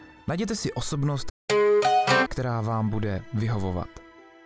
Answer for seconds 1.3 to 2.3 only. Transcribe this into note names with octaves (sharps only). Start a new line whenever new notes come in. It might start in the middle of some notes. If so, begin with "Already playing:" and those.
G#3
D#5 F#5
G3 A3 C4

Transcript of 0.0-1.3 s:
najděte si osobnost,